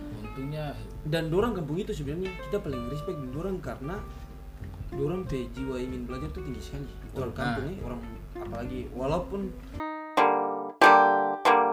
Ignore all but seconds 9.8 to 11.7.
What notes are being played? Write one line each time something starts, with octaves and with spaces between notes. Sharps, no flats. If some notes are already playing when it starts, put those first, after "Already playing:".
Already playing: D#4
D3 G3 A#3
D3 G3 A#3 G4
D3 G3 A#3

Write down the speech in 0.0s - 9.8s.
Untungnya Dan dorang kampung itu sebenarnya kita paling respect dorang karena dorang pe jiwa ingin belajar tuh tinggi sekali. Orang Nah. kampung ya, orang apalagi walaupun